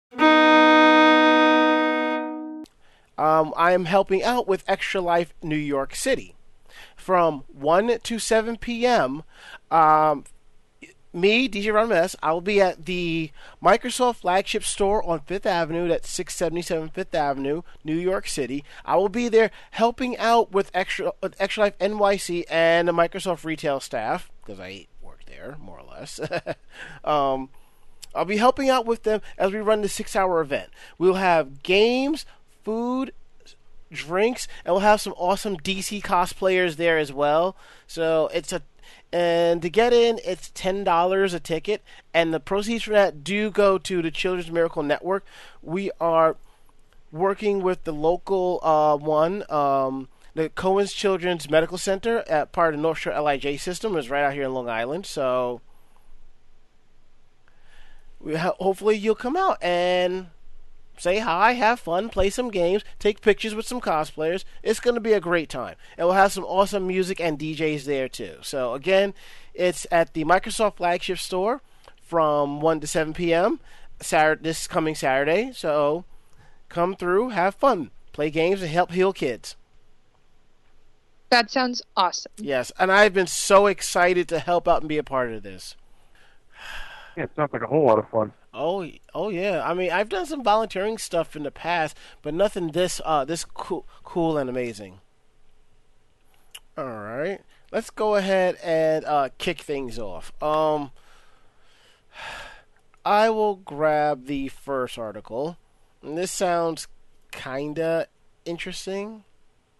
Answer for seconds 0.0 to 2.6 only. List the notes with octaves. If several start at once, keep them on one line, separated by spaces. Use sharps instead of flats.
B3 D#4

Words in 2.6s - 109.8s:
Um, I am helping out with Extra Life New York City from 1 to 7 p.m. Um, me, DJ Ron i will be at the Microsoft flagship store on Fifth Avenue, that's 677 Fifth Avenue, New York City. I will be there helping out with Extra, with Extra Life NYC and the Microsoft retail staff, because I work there, more or less. um, I'll be helping out with them as we run the six hour event. We'll have games, food, drinks, and we'll have some awesome DC cosplayers there as well. So it's a and to get in, it's ten dollars a ticket, and the proceeds from that do go to the Children's Miracle Network. We are working with the local uh, one, um, the Cohen's Children's Medical Center at part of the North Shore LIJ system, is right out here in Long Island. So, we ha- hopefully you'll come out and say hi, have fun, play some games, take pictures with some cosplayers. It's going to be a great time. And we'll have some awesome music and DJs there too. So, again, it's at the Microsoft flagship store from 1 to 7 p.m. Saturday, this coming Saturday. So, come through, have fun, play games, and help heal kids. That sounds awesome. Yes, and I've been so excited to help out and be a part of this. Yeah, it sounds like a whole lot of fun. Oh, oh yeah. I mean, I've done some volunteering stuff in the past, but nothing this uh this cool, cool and amazing. All right, let's go ahead and uh, kick things off. Um, I will grab the first article. And this sounds kinda interesting.